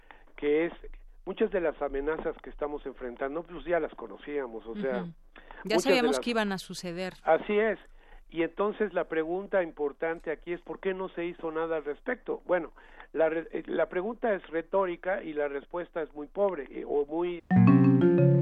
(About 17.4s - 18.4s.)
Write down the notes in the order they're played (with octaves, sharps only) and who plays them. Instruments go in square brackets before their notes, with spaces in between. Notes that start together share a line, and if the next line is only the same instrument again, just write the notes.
[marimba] F#3
[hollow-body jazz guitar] A#2
[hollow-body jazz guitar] C3 [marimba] C#4
[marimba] C#4
[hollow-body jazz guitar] F3 [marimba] F4
[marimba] C#3